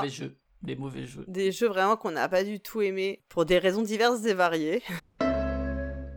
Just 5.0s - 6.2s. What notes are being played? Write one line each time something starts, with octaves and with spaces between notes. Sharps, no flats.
C#2 C4 A4 C5 C#5 E5